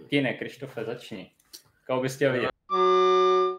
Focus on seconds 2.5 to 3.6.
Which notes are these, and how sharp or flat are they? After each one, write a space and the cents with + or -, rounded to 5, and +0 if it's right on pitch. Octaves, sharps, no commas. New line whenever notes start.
F#3 +0 D6 +30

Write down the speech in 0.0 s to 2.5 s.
Kine, Krištofe, začni. Koho bys chtěl vidět?